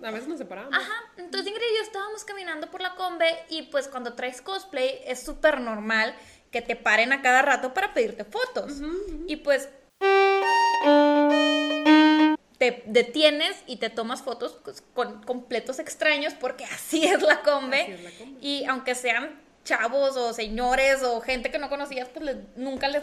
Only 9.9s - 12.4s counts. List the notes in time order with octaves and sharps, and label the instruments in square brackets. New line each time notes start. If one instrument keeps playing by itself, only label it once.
[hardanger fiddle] G4
A#5
D4
D#5
D#4